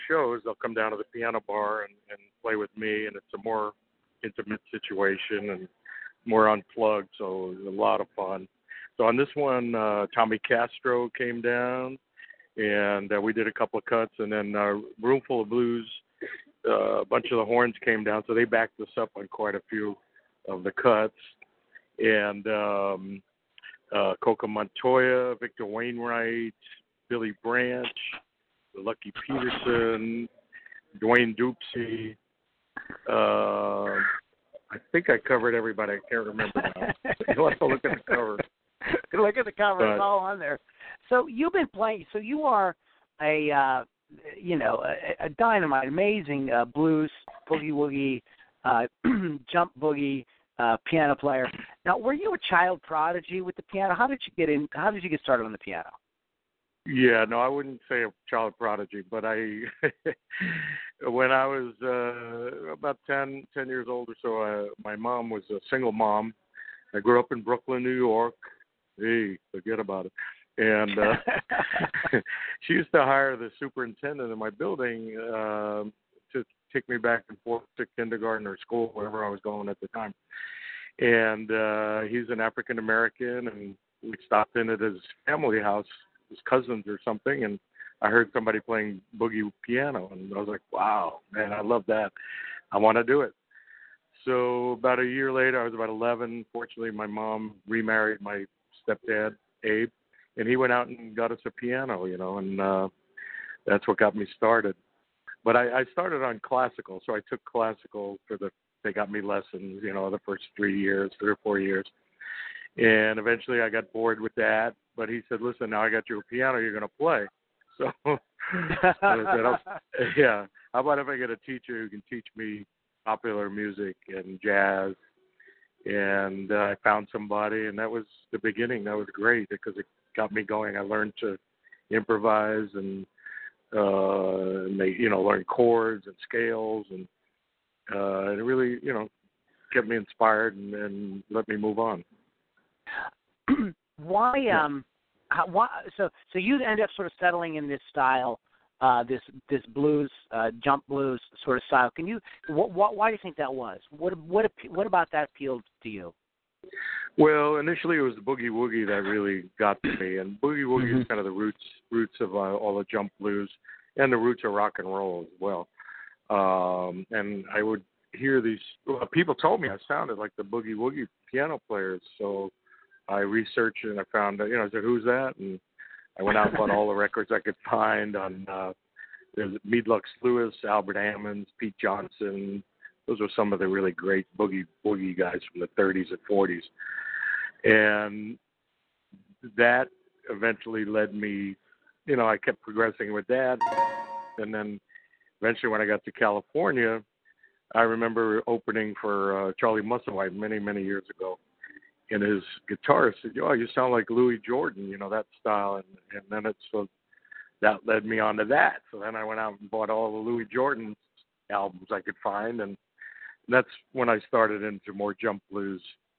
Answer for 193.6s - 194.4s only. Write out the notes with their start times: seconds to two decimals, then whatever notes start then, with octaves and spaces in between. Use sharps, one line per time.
193.61 A#5
193.66 F5
193.72 C#5
193.77 A#5